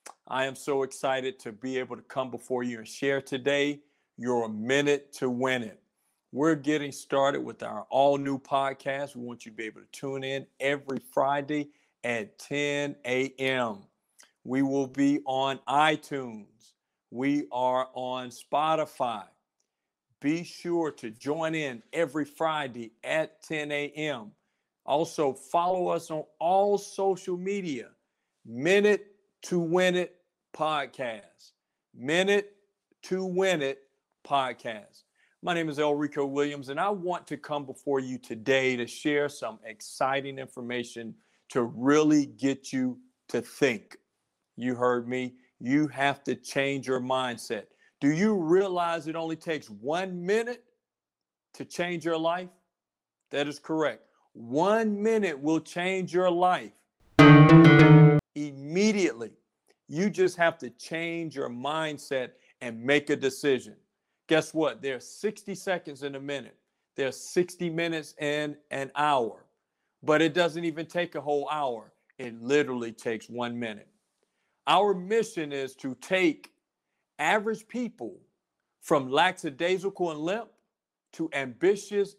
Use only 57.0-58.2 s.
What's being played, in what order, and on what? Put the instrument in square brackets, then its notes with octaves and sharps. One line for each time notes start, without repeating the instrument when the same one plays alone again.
[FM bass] D3 [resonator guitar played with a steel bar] D#3
[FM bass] E3
[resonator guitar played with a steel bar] D3
[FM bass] D#3